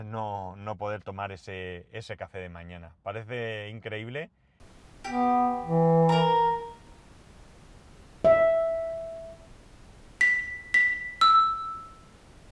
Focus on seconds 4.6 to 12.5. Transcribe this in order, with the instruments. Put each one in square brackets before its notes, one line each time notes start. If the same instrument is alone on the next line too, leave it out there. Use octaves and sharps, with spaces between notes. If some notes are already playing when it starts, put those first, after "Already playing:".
[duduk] B3 [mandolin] G4
[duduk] E3
[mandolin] A#4 A#5
[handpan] E5
[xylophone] B6
B6
E6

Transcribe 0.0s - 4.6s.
no, poder tomar ese, ese, café de mañana. Parece increíble